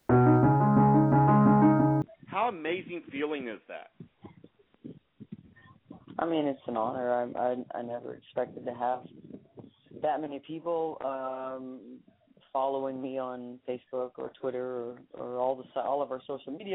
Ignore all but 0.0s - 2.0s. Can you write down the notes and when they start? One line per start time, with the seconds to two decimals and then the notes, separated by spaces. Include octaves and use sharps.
0.09 B2
0.26 D#4
0.43 C#3
0.60 G#3
0.76 C#3
0.94 D#4
1.12 C#3
1.27 G#3
1.46 C#3
1.62 D#4
1.79 C#3